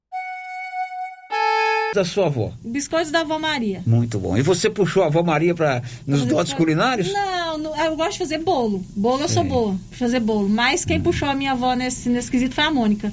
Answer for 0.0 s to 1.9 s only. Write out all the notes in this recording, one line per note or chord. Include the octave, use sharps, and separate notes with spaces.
F#5
A4 G#5